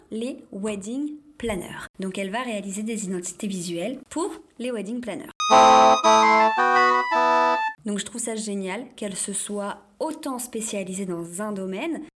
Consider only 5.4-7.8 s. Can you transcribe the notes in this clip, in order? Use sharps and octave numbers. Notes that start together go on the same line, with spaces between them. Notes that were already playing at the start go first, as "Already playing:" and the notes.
Already playing: D#6
A3 C4 E4
A3 E4 D#6
C6
A5
B3 F#4 G5
B5
B5
B3 E4 A5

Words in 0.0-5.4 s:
les wedding planner. Donc elle va réaliser des identités visuelles pour les wedding planners.